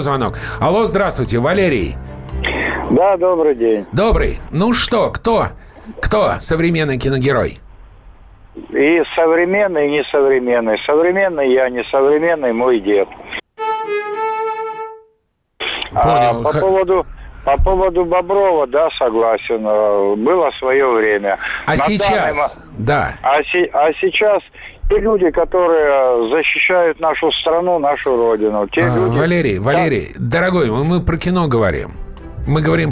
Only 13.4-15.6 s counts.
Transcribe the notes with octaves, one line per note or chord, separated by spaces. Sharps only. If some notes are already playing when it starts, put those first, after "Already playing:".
A4
G#4
A4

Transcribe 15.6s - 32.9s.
Понял. А по поводу по поводу Боброва, да, согласен. э, Было свое время. А На сейчас? данный Да. А, се- а сейчас те люди, которые защищают нашу страну, нашу родину. Те А, люди... Валерий, Валерий, дорогой, мы, мы про кино говорим. Мы говорим